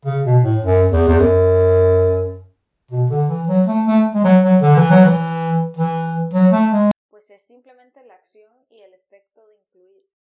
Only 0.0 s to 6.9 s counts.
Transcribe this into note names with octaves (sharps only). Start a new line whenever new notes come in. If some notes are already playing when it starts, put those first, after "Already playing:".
C#3
B2
A2
F#2
E2
E2
F#2
B2
D3
E3
F#3
A3
A3
G#3
F#3
F#3
D3
E3
F#3
E3
E3
F#3
A3
G#3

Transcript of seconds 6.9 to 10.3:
pues es simplemente la acción y el efecto de incluir.